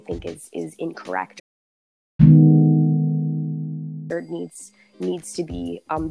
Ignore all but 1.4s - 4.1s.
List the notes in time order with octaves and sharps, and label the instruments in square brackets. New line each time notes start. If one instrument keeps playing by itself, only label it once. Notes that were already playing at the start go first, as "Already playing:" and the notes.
[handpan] D3 D#3 G#3 B3